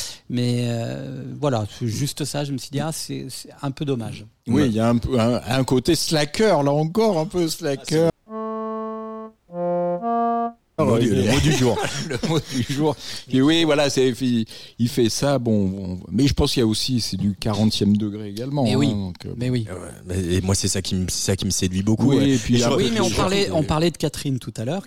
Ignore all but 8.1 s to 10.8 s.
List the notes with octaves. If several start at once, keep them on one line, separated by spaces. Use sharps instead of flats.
A3
F3
A#3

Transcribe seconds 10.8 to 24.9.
le mot du- le mot du jour. le mot du jour. Et oui, voilà, c'est, il, il fait ça, bon, bon. Mais je pense qu'il y a aussi, c'est du 40e degré également. Mais hein, oui. donc, euh, Mais oui. Et moi, c'est ça qui me, c'est ça qui me séduit beaucoup. Oui, ouais. et puis je- Oui, mais on parlait, on parlait de Catherine tout à l'heure.